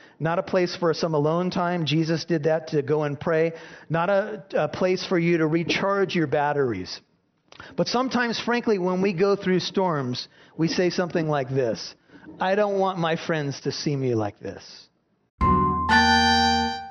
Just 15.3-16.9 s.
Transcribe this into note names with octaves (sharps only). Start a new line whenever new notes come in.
E2 G2 D3 F#3 C6
A#3 G5 A5 F#6 A6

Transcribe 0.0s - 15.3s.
not a place for some alone time. Jesus did that to go and pray. Not a, a place for you to recharge your batteries. But sometimes, frankly, when we go through storms, we say something like this I don't want my friends to see me like this.